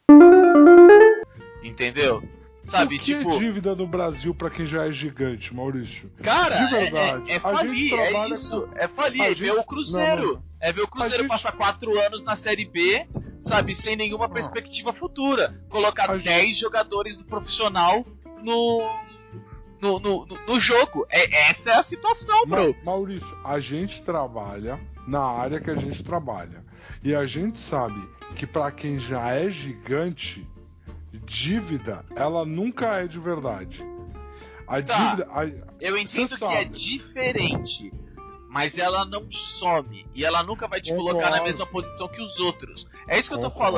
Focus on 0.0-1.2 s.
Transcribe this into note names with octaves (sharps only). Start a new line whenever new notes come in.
D4
F4
F#4
F4
D4
F4
F4
G#4
A4